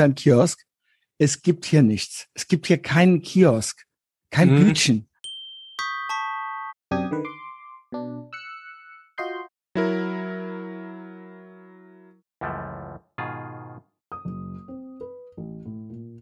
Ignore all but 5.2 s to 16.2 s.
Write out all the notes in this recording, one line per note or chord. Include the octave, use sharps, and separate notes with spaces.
G7
C#6 D#6 G6 B6
A5 C#6 B6
F#2 C3 D4 G4 D#6 G#6
D3 D#3 B4
C6 D6
B2 D4
E6 F#6 C#7
F4 F#4 D#5 C6 G6
F#3 E4 A#4
C#2 F#2 E3 F3 G3 A3
G#2 B2 D#3 F4 G#4
D#6
F#1
C4
B4
A1
A2
A#2